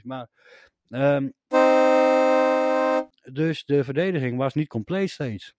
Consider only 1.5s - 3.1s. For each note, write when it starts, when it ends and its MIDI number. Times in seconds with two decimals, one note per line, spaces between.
1.53 2.98 60
1.53 2.98 63
1.53 2.98 72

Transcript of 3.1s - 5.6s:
dus de verdediging was niet compleet steeds.